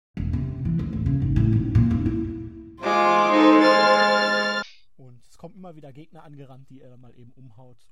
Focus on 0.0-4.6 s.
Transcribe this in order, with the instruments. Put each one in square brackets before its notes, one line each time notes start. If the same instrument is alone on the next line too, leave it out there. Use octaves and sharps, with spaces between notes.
[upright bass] E1
C3
E3
D2
D1
C#3
G#1
A2
D#1
A#2
D#1
E4
[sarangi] G#3 [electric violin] F4 D6 [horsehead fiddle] C5
[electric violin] D#4 A4
F6 A6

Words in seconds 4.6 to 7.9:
Und es kommen immer wieder Gegner angerannt, die er dann mal eben umhaut.